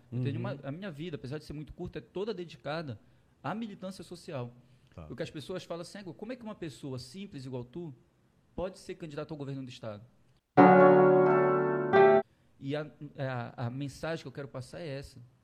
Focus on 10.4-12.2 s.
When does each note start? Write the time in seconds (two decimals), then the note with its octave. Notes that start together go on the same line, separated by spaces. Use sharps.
10.57 D3 F#3 B3 C#4 F4 A4
10.80 C#5
11.26 A3 A5
11.93 A3 G4 G5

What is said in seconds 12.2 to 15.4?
E a, a, a mensagem que eu quero passar é essa.